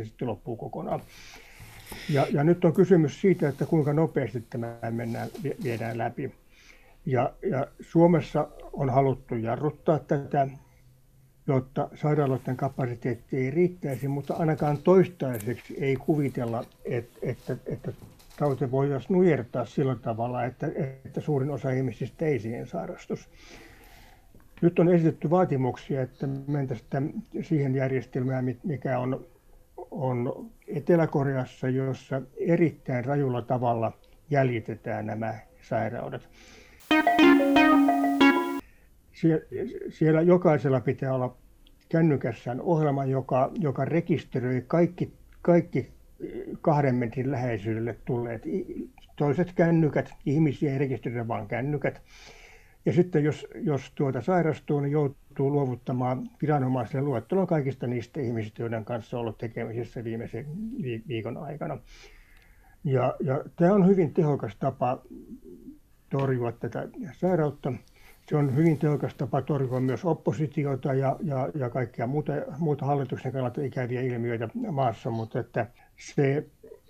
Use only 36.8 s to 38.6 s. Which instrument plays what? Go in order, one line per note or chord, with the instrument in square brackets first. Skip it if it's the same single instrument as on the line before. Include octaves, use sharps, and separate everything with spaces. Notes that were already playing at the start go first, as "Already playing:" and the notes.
[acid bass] D#4 [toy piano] F5
[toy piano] F5
[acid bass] D#4
[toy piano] C#4 [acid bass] F4
[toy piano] C#5
[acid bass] D#4 [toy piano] F5
[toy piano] C#4
F5
F5
[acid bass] C#4 [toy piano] F4
[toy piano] F4